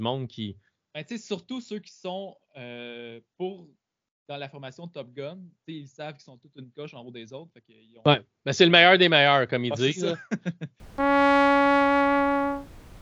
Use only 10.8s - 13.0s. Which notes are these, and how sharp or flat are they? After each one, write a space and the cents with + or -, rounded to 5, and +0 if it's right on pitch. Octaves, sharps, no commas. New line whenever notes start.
C#4 +20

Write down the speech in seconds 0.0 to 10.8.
monde qui Ben, tu sais, surtout ceux qui sont euh, pour dans la formation Top Gun, ils savent qu'ils sont toute une coche en haut des autres. Fait ont... Ouais, ben c'est le meilleur des meilleurs, comme ils disent. ça. là.